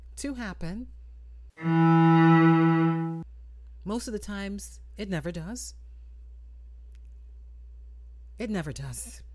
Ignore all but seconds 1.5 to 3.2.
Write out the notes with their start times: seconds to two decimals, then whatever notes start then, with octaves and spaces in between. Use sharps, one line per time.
1.62 E3